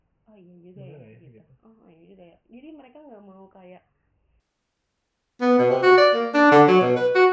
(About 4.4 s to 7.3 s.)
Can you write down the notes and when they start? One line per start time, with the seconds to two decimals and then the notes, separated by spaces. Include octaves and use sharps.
5.41 B3
5.59 B2
5.71 C3
5.83 F#4
5.98 D5
6.14 A#3
6.34 D4
6.51 D3
6.68 F#3
6.81 B2
6.96 B4
7.15 F#4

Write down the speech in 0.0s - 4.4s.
oh iya juga ya, ya, gitu. gitu. oh iya juga ya. Jadi mereka nggak mau kayak